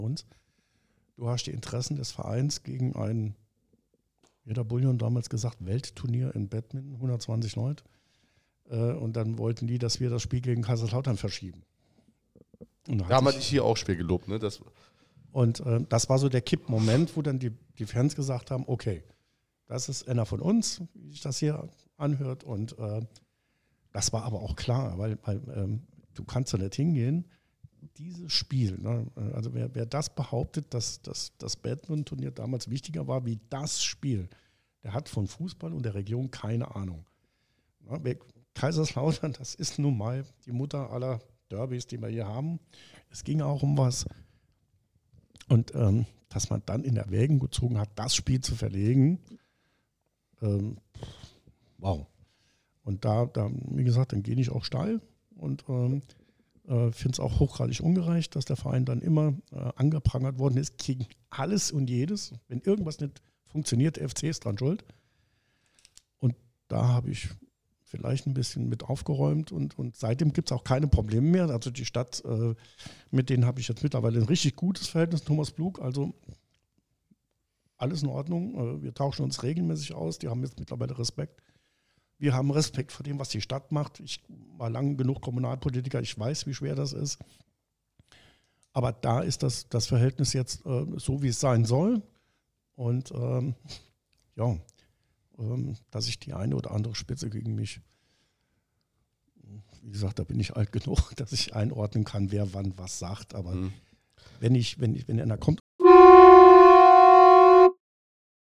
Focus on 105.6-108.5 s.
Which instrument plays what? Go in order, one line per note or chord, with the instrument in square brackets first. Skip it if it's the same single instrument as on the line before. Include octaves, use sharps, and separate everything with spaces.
[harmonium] F4 F#4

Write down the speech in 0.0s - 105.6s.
uns. Du hast die Interessen des Vereins gegen ein, jeder Bullion damals gesagt, Weltturnier in Badminton, 120 Leute. Äh, und dann wollten die, dass wir das Spiel gegen Kaiserslautern verschieben. da haben wir dich hier auch schwer gelobt, ne? Das und äh, das war so der Kippmoment, wo dann die, die Fans gesagt haben, okay, das ist einer von uns, wie sich das hier anhört. Und äh, das war aber auch klar, weil, weil ähm, du kannst da nicht hingehen, dieses Spiel, ne, also wer, wer das behauptet, dass, dass das Badminton-Turnier damals wichtiger war wie das Spiel, der hat von Fußball und der Region keine Ahnung. Ja, wer- Kaiserslautern, das ist nun mal die Mutter aller Derbys, die wir hier haben. Es ging auch um was. Und ähm, dass man dann in Erwägung gezogen hat, das Spiel zu verlegen, ähm, wow. Und da, da, wie gesagt, dann gehe ich auch steil und ähm, äh, finde es auch hochgradig ungerecht, dass der Verein dann immer äh, angeprangert worden ist gegen alles und jedes. Wenn irgendwas nicht funktioniert, der FC ist dran schuld. Und da habe ich vielleicht ein bisschen mit aufgeräumt und, und seitdem gibt es auch keine Probleme mehr. Also die Stadt, äh, mit denen habe ich jetzt mittlerweile ein richtig gutes Verhältnis, Thomas Blug. Also alles in Ordnung. Äh, wir tauschen uns regelmäßig aus. Die haben jetzt mittlerweile Respekt. Wir haben Respekt vor dem, was die Stadt macht. Ich war lang genug Kommunalpolitiker, ich weiß, wie schwer das ist. Aber da ist das, das Verhältnis jetzt äh, so, wie es sein soll. Und ähm, ja, ähm, dass ich die eine oder andere Spitze gegen mich, wie gesagt, da bin ich alt genug, dass ich einordnen kann, wer wann was sagt. Aber wenn ich, wenn ich, wenn einer kommt